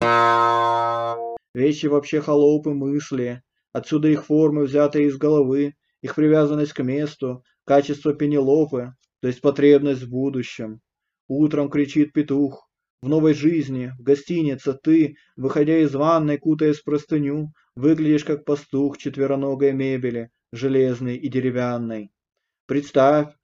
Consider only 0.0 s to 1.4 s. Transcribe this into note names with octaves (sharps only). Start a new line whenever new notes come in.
A#2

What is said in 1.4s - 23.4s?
Вещи вообще холопы мысли. Отсюда их формы, взятые из головы, их привязанность к месту, качество пенелопы, то есть потребность в будущем. Утром кричит петух. В новой жизни, в гостинице ты, выходя из ванной, кутаясь в простыню, выглядишь как пастух четвероногой мебели, железной и деревянной. Представь,